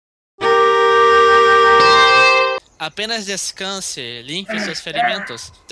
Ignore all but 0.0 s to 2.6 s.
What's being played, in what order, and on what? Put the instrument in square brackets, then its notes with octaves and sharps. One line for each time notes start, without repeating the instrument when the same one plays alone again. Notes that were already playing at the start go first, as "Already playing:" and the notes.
[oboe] G4 [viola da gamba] A#4
[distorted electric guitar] C5